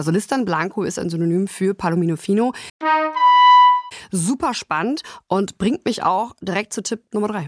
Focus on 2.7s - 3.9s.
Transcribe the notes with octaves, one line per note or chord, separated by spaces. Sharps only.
D#4
B5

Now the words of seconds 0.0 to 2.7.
Also Listan Blanco ist ein Synonym für Palomino Fino.